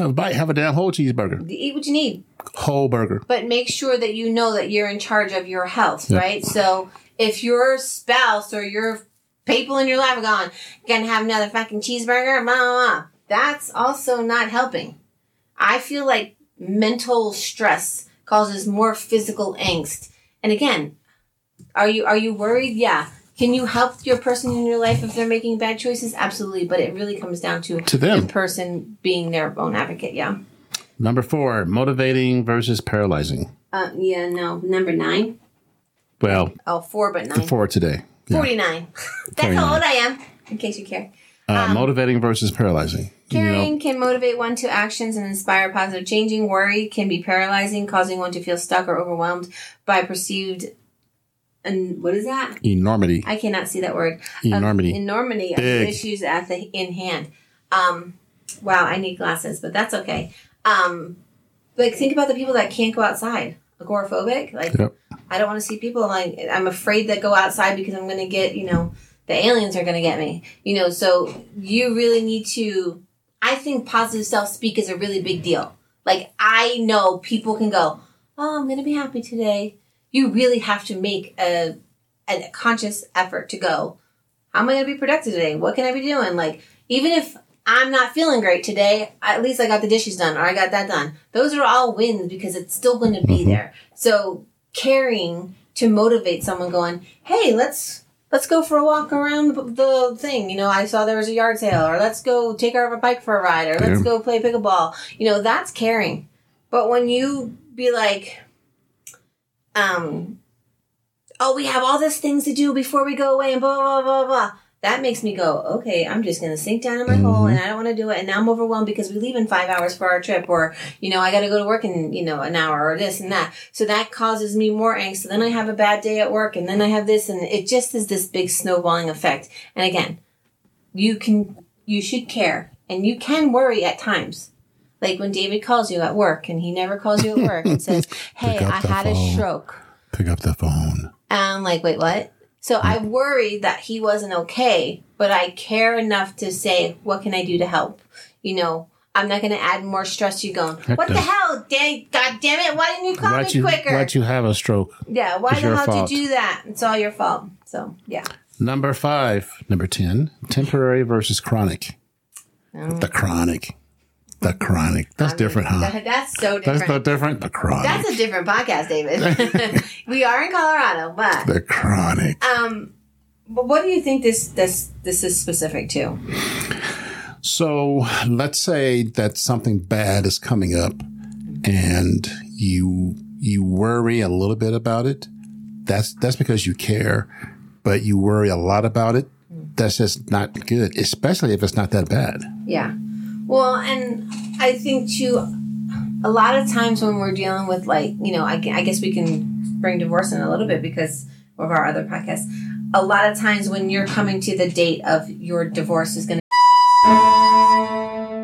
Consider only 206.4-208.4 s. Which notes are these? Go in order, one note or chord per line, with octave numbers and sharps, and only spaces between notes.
B5
A3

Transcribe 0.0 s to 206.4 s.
Have a bite. Have a damn whole cheeseburger. Eat what you need, Whole burger. but make sure that you know that you're in charge of your health, Yep. right? So if your spouse or your people in your life are gone, gonna have another fucking cheeseburger, blah, blah, blah, that's also not helping. I feel like mental stress causes more physical angst. And again, are you are you worried? Yeah. Can you help your person in your life if they're making bad choices? Absolutely. But it really comes down to, To them. the person being their own advocate. Yeah. Number four, motivating versus paralyzing. Uh, yeah. No. Number nine. Well, Oh, four, but nine. four today. Yeah. 49. That's how old I am, in case you care. Uh, motivating versus paralyzing. You know, can motivate one to actions and inspire positive changing. Worry can be paralyzing, causing one to feel stuck or overwhelmed by perceived. And what is that? enormity. I cannot see that word. Enormity. Of, enormity of Big. issues at the in hand. Um, wow, I need glasses, but that's okay. Um, like think about the people that can't go outside. Agoraphobic. Like Yep. I don't want to see people. Like I'm afraid that go outside because I'm going to get you know the aliens are going to get me. You know, so you really need to. I think positive self speak is a really big deal. Like I know people can go, oh, I'm going to be happy today. You really have to make a a conscious effort to go. How am I going to be productive today? What can I be doing? Like even if I'm not feeling great today, at least I got the dishes done or I got that done. Those are all wins because it's still going to be mm-hmm. there. So caring to motivate someone going, "Hey, let's let's go for a walk around the, the thing." You know, I saw there was a yard sale, or let's go take our bike for a ride, or let's Yeah. go play pickleball. You know, that's caring. But when you be like, um, oh, we have all these things to do before we go away, and blah blah blah blah. blah. That makes me go, okay, I'm just gonna sink down in my hole, and I don't want to do it. And now I'm overwhelmed because we leave in five hours for our trip, or you know, I got to go to work in you know an hour, or this and that. So that causes me more angst. So then I have a bad day at work, and then I have this, and it just is this big snowballing effect. And again, you can, you should care, and you can worry at times. Like when David calls you at work, and he never calls you at work and says, "Hey, I the had a stroke." Pick up the phone. And I'm like, wait, what? So I worried that he wasn't okay, but I care enough to say, what can I do to help? You know, I'm not going to add more stress to you going, Heck what the no. hell? dang, God damn it! Why didn't you call Why'd me you, quicker? why'd you have a stroke? yeah, why It's the hell fault. did you do that? It's all your fault. So yeah, Number five, number 10, temporary versus chronic. Oh. The chronic. The chronic. That's different, huh? That- that's so different. That's not different. The chronic. That's a different podcast, David. we are in Colorado, but the chronic. um, but what do you think this this this is specific to? So let's say that something bad is coming up and you you worry a little bit about it. That's that's because you care, but you worry a lot about it. That's just not good, especially if it's not that bad. Yeah. Well, and I think too, a lot of times when we're dealing with like, you know, I, I guess we can bring divorce in a little bit because of our other podcasts. A lot of times when you're coming to the date of your divorce is going